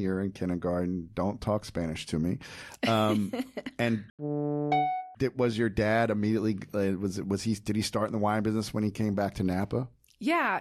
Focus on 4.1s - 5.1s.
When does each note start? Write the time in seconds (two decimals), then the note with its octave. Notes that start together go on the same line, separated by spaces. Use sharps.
4.20 D3
4.72 F#5